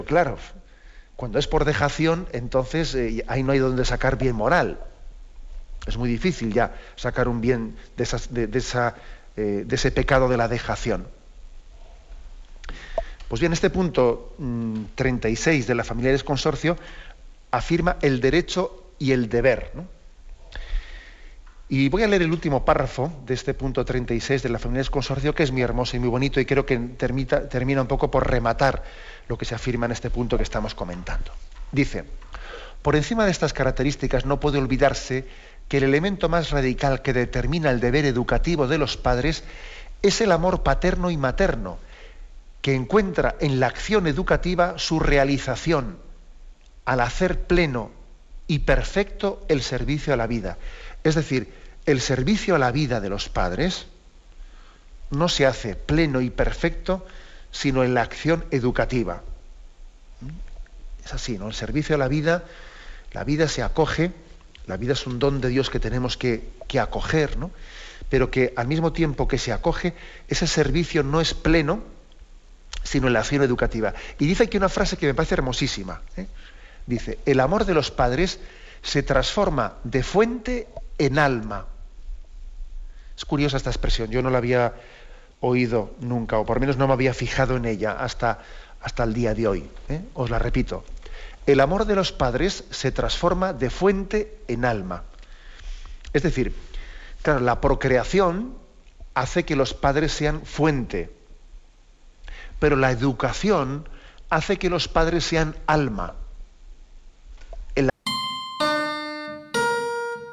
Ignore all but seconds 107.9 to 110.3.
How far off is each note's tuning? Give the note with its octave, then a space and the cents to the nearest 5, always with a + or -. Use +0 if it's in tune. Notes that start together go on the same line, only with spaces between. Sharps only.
C6 -5
D4 +40
A#4 +20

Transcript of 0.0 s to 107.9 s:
claro, cuando es por dejación, entonces eh, ahí no hay donde sacar bien moral. Es muy difícil ya sacar un bien de, esa, eh, de ese pecado de la dejación. Pues bien, este punto 36 mm, de la familia del consorcio afirma el derecho y el deber. Y voy a leer el último párrafo de este punto 36 de la familia consorcio, que es muy hermoso y muy bonito, y creo que termina un poco por rematar lo que se afirma en este punto que estamos comentando. Dice, por encima de estas características no puede olvidarse que el elemento más radical que determina el deber educativo de los padres es el amor paterno y materno, que encuentra en la acción educativa su realización al hacer pleno y perfecto el servicio a la vida. Es decir, el servicio a la vida de los padres no se hace pleno y perfecto sino en la acción educativa. Es así, ¿no? El servicio a la vida, la vida se acoge, la vida es un don de Dios que tenemos que, que acoger, ¿no? Pero que al mismo tiempo que se acoge, ese servicio no es pleno sino en la acción educativa. Y dice aquí una frase que me parece hermosísima. ¿eh? Dice, el amor de los padres se transforma de fuente en alma. Es curiosa esta expresión, yo no la había oído nunca, o por lo menos no me había fijado en ella hasta, hasta el día de hoy. ¿eh? Os la repito. El amor de los padres se transforma de fuente en alma. Es decir, claro, la procreación hace que los padres sean fuente, pero la educación hace que los padres sean alma. El